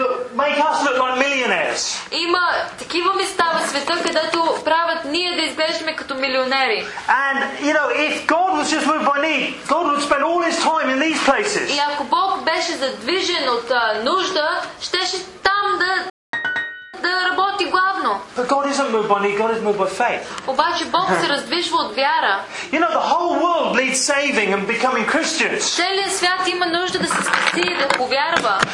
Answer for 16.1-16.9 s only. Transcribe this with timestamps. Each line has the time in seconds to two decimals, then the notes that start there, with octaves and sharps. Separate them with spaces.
16.33 A#6
16.45 F#6
16.56 A#6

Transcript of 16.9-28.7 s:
да работи главно. But God isn't moved by need, God is moved by faith. Обаче Бог се раздвижва от вяра. You know, the whole world needs saving and becoming Christians. Целият свят има нужда да се спаси и да повярва.